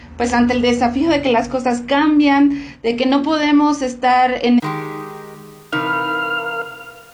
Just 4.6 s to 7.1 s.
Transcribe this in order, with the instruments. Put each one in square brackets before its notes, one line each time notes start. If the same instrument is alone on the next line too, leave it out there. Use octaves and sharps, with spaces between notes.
[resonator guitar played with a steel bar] D#3 G#3 G4
[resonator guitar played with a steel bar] C3 E3 D#4 [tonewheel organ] A#4 F5 F6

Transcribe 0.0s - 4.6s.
pues ante el desafío de que las cosas cambian, de que no podemos estar en